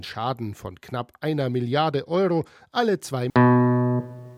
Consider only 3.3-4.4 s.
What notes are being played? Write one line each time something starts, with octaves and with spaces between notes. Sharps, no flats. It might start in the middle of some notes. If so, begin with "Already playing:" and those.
B2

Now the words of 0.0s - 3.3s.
Schaden von knapp einer Milliarde Euro. Alle zwei